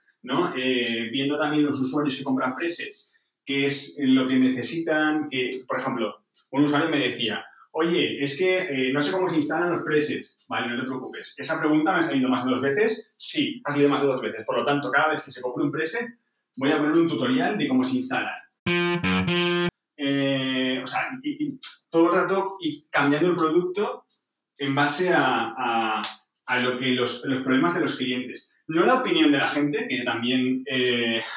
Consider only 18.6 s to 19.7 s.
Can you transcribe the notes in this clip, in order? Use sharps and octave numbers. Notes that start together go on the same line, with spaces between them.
F3
F#2
F3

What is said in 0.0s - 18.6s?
¿no? Eh, viendo también los usuarios que compran presets, qué es lo que necesitan, que, por ejemplo, un usuario me decía, oye, es que eh, no sé cómo se instalan los presets. Vale, no te preocupes. ¿Esa pregunta me ha salido más de dos veces? Sí, ha salido más de dos veces. Por lo tanto, cada vez que se compre un preset, voy a poner un tutorial de cómo se instalan.